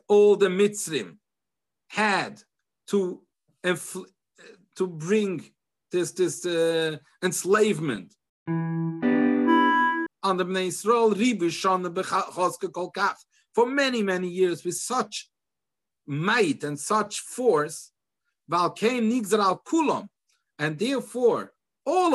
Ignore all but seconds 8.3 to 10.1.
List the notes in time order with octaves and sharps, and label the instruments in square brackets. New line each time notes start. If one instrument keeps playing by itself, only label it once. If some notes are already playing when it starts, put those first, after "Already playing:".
[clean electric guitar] E3
B3 D4 G4
[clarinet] E4